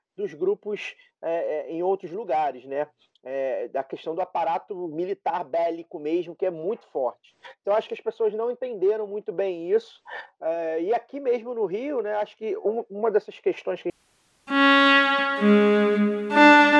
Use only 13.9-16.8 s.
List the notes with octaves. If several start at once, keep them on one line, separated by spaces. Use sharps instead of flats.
C#4
G#3
D4